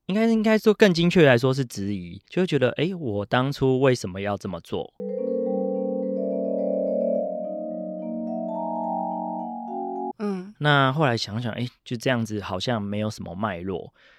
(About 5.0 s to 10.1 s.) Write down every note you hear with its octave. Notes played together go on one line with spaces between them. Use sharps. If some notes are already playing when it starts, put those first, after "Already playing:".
Already playing: G3 A4 B4
A#4 C5
A#3 C#4
A#4 C5
G3
A#3 C#4
G3 A#4 C5
D5 E5
A#3 C#4 D5 E5
C#5 D#5
G3 C5 D5
C#5 D#5
A#3 C#4 C#5 D#5
D5 E5
F#3 D#5 F5
A#3 D#4
F#3
A#3 D#4
F#3 E5 F#5
A5
A#3 D#4 G#5 A#5
G#5
F#3 G5 A5
A#3 D#4
A#3 F#5 G#5
C#4 F#4 F5 G5
A#3 F#5 G#5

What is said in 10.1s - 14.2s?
嗯，那后来想想，哎，就这样子好像没有什么脉络，